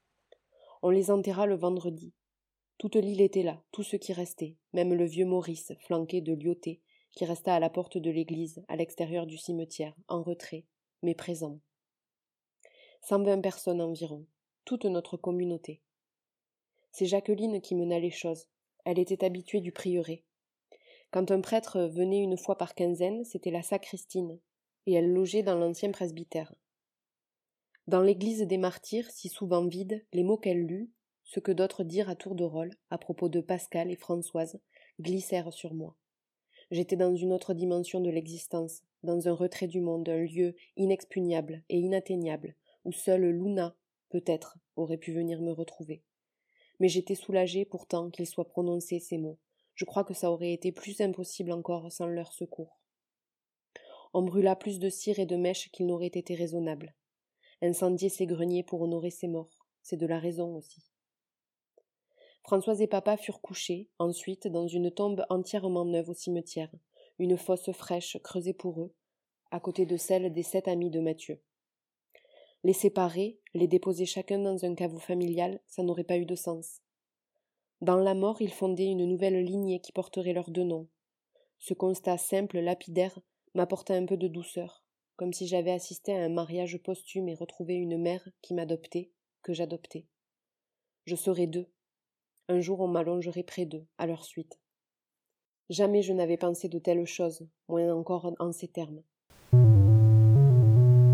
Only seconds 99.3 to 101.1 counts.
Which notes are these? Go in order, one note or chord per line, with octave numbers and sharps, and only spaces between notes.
B2
A2
G2
A2
C#3
B2
A2
B2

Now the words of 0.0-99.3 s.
On les enterra le vendredi. Toute l'île était là, tout ce qui restait, même le vieux Maurice, flanqué de Lyoté, qui resta à la porte de l'église, à l'extérieur du cimetière, en retrait, mais présent. Cent vingt personnes environ, toute notre communauté. C'est Jacqueline qui mena les choses. Elle était habituée du prieuré. Quand un prêtre venait une fois par quinzaine, c'était la sacristine, et elle logeait dans l'ancien presbytère. Dans l'église des martyrs, si souvent vide, les mots qu'elle lut, ce que d'autres dirent à tour de rôle, à propos de Pascal et Françoise, glissèrent sur moi. J'étais dans une autre dimension de l'existence, dans un retrait du monde, un lieu inexpugnable et inatteignable, où seule Luna, peut-être, aurait pu venir me retrouver. Mais j'étais soulagée pourtant qu'ils soient prononcés ces mots. Je crois que ça aurait été plus impossible encore sans leur secours. On brûla plus de cire et de mèches qu'il n'aurait été raisonnable. Incendier ses greniers pour honorer ses morts, c'est de la raison aussi. Françoise et papa furent couchés, ensuite, dans une tombe entièrement neuve au cimetière, une fosse fraîche creusée pour eux, à côté de celle des sept amis de Mathieu. Les séparer, les déposer chacun dans un caveau familial, ça n'aurait pas eu de sens. Dans la mort, ils fondaient une nouvelle lignée qui porterait leurs deux noms. Ce constat simple, lapidaire, m'apporta un peu de douceur, comme si j'avais assisté à un mariage posthume et retrouvé une mère qui m'adoptait, que j'adoptais. Je serais deux, un jour on m'allongerait près d'eux, à leur suite. Jamais je n'avais pensé de telles choses, moins encore en ces termes.